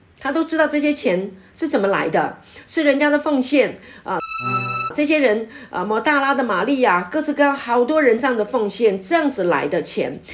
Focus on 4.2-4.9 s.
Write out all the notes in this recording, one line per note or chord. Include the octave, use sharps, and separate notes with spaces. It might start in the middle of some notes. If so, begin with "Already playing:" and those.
Already playing: E6
B2 G3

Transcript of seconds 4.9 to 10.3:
这些人啊，摩大拉的玛利亚，各式各样好多人这样的奉献，这样子来的钱，